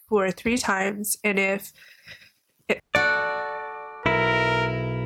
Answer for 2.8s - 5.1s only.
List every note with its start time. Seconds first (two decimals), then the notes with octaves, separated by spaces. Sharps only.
2.95 F#4 A4 D5
4.06 B1 E4 A#4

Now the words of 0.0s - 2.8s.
for three times. And if it